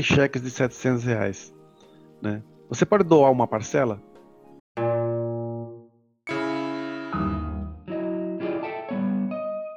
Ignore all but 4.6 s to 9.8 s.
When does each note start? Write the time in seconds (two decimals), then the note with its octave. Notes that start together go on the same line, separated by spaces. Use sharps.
4.77 A#2
6.27 C#3 E4 C#7
7.13 G1 D#2 D#6
7.88 F#3 E4 D#5
8.40 E4 F4 G4 G#4 D5 D#5
8.63 A4 E5 G5 A5
8.89 G3 B3 C#5
9.31 D#5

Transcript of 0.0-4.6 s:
cheques de 700 reais, né? Você pode doar uma parcela?